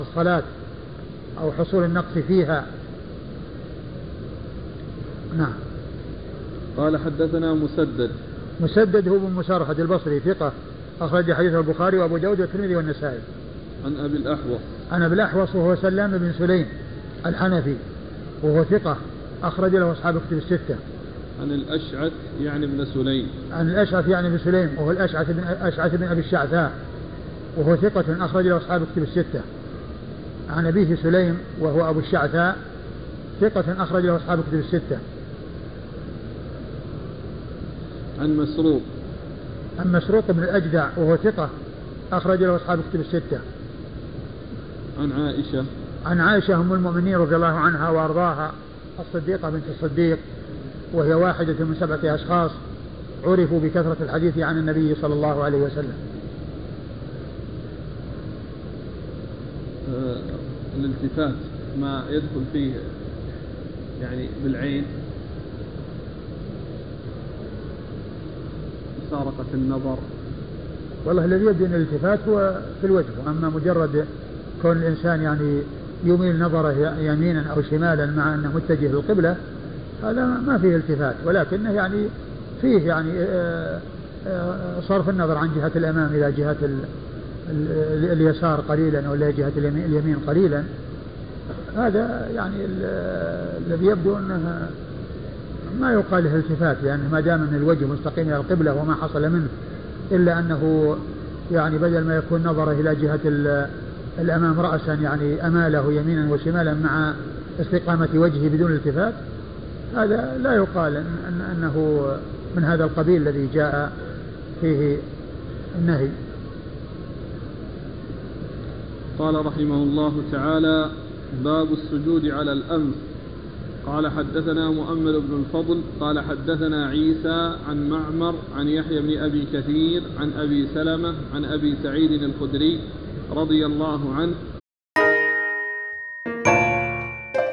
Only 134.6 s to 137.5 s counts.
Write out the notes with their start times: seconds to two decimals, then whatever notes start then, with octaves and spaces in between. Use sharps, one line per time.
134.96 D#4 G#4 A#4 B5 A#6
136.26 A#3
136.45 D2 A#2 B4 C#5 F5 A5 D7
137.34 C5 D5